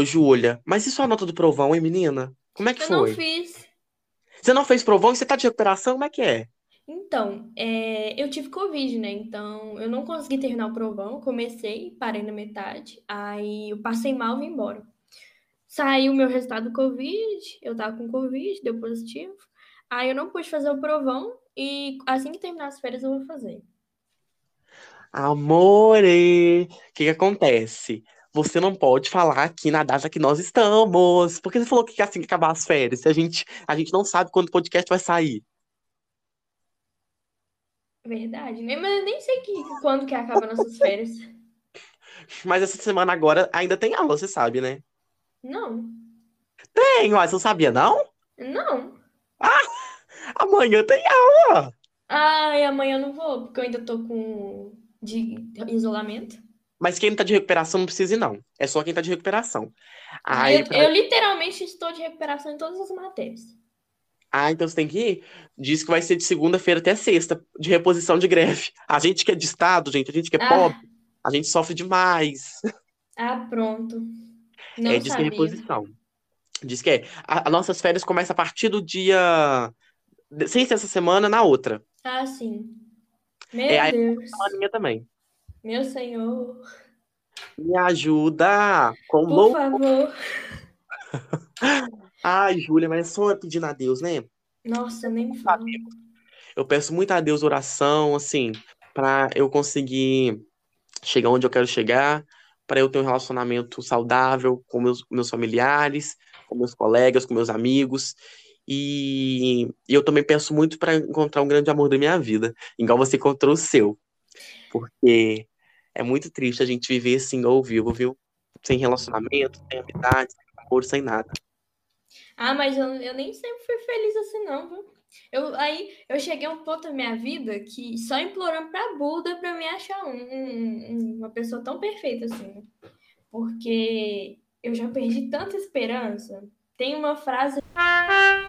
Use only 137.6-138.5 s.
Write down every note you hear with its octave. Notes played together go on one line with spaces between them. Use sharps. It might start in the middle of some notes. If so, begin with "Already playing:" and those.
F4
G4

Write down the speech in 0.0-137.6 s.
Júlia, mas e sua nota do provão, hein, menina? Como é que eu foi? não fiz. Você não fez provão e você tá de recuperação? Como é que é? Então, é, eu tive Covid, né? Então, eu não consegui terminar o provão. Comecei, parei na metade. Aí, eu passei mal e vim embora. Saiu o meu resultado do Covid. Eu tava com Covid, deu positivo. Aí, eu não pude fazer o provão. E assim que terminar as férias, eu vou fazer. Amore! O que que acontece? Você não pode falar aqui na data que nós estamos. Porque você falou que assim que acabar as férias. A gente, a gente não sabe quando o podcast vai sair. Verdade, né? Mas eu nem sei que, quando que acaba nossas férias. Mas essa semana agora ainda tem aula, você sabe, né? Não. Tem, ó, você não sabia, não? Não. Ah, amanhã tem aula. Ai, amanhã eu não vou, porque eu ainda tô com de isolamento. Mas quem tá de recuperação não precisa ir, não. É só quem tá de recuperação. Aí, eu, pra... eu literalmente estou de recuperação em todas as matérias. Ah, então você tem que ir. Diz que vai ser de segunda-feira até sexta, de reposição de greve. A gente que é de estado, gente, a gente que é ah. pobre, a gente sofre demais. Ah, pronto. Não é, diz sabia. que é reposição. Diz que é. As nossas férias começam a partir do dia. Sem ser essa semana, na outra. Ah, sim. Meu é, Deus. A minha também. Meu Senhor. Me ajuda. Com Por louco. favor. Ai, Júlia, mas é só pedindo a Deus, né? Nossa, nem me fala. Eu peço muito a Deus oração, assim, para eu conseguir chegar onde eu quero chegar, para eu ter um relacionamento saudável com meus, meus familiares, com meus colegas, com meus amigos. E, e eu também peço muito para encontrar um grande amor da minha vida, igual você encontrou o seu. Porque é muito triste a gente viver assim ao vivo, viu? Sem relacionamento, sem amizade, sem amor, sem nada. Ah, mas eu, eu nem sempre fui feliz assim, não, viu? Eu, aí eu cheguei a um ponto da minha vida que só implorando pra Buda pra me achar um, um, uma pessoa tão perfeita assim. Porque eu já perdi tanta esperança. Tem uma frase